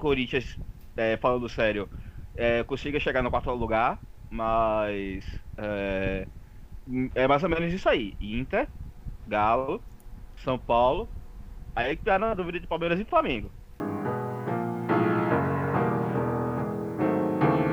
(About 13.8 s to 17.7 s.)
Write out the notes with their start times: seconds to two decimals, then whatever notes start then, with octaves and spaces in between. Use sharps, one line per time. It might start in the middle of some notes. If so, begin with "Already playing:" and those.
Already playing: G#1 G2 E3 G#3
14.05 B2 G#3 B3
14.47 A#2 F3 A#3
14.89 B1 A2 F3 G#3
15.31 F#1 F#2 C#3
15.73 E1 E2 B2 G3 A#3
16.15 E1 E2 B2
16.56 A2 E3 G#3
16.98 G#2 D#3 F#3 A3 C4
17.41 D#2 C#3 E3 A3 C4